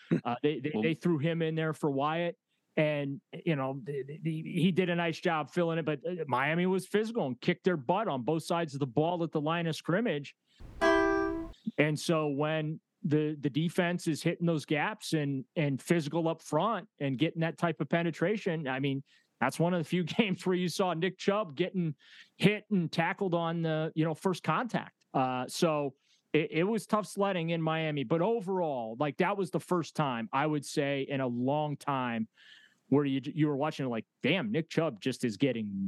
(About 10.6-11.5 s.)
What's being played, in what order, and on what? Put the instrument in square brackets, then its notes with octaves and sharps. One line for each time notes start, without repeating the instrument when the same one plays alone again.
[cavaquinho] E4 C6 [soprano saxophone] G4